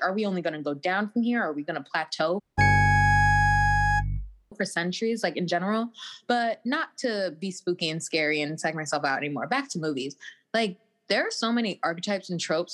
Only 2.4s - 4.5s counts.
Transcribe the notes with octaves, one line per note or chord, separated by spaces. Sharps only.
G1 G#5 C#7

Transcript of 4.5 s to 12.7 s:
for centuries like in general? But not to be spooky and scary and psych myself out anymore. Back to movies. Like there are so many archetypes and tropes